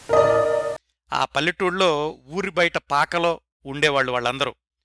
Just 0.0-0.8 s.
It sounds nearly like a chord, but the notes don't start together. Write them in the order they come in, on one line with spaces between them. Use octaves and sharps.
A#4 D#5 D5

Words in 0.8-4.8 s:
ఆ పల్లెటూళ్ళలో ఊరి బయట పాకలో ఉండేవాళ్ళు వాళ్ళందరూ.